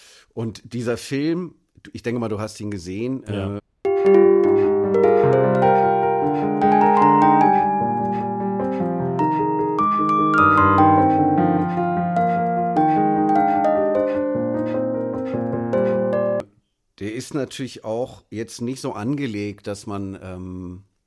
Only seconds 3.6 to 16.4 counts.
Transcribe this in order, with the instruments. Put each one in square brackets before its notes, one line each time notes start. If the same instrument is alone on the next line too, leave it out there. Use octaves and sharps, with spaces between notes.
[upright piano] F4 [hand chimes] G4
[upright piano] G3 [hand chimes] G4
[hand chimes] F4
[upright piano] G3
[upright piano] G#2 [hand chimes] G4
[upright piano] G#2
G3
[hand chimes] A#4
[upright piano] F4 [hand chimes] G#4
[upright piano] C3
[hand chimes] C5
[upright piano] G3
[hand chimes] F5
[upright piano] A#4 [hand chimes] G5
[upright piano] F4
A#4
D3
G#3
[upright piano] G#3 [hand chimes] G5
[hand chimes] G#5
[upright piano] A#4 [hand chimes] A#5
[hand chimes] C6
[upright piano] D3 [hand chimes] A#5
[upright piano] D#4 [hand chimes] G5
[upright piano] G3 [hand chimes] G#5
[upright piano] G3
A#2
G3
G3
G3
C4
F3
C3
[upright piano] D#3 [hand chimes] A#5
[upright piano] G#4
G#4
[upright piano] G#3 [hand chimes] D6
[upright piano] D#3
[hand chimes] D6
[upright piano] D#3
[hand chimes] F6
[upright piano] G2 [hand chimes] D#6
[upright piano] G2 [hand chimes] C6
[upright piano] D#3 [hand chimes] G5
[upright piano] C4
D3
F3
F4
F4
F3
[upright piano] A#3 [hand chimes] F5
[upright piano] A#3
F4
[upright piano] D#3 [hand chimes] G5
[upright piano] G#3
D#4
[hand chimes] G5
[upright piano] D4 [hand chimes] F5
[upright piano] D4
[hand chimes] D#5
[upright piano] G4
[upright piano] D4 [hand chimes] C5
[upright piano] D4
A#2
D#4
C4
A#4
C4
A#2
A#2
[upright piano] G3 [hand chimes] C5
[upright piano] G3
[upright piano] C5 [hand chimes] D5